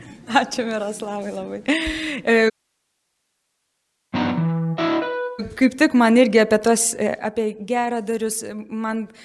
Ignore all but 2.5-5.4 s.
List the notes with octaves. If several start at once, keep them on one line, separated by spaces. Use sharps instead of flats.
G2 F3 B3 D4 D#4 A#5
E3
D4 E4 F#4 D#5 E5
B4